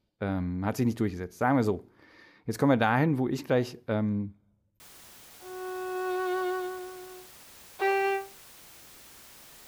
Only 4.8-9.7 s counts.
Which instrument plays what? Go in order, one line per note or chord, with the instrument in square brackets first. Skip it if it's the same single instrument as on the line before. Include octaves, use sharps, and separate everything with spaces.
[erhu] F#4
G4